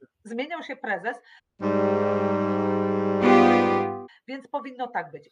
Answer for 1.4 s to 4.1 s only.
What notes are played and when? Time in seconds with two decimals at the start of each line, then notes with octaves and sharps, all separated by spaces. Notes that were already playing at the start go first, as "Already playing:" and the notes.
1.61 G#2 G3
3.22 B3 F4 G4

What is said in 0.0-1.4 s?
zmieniał się prezes,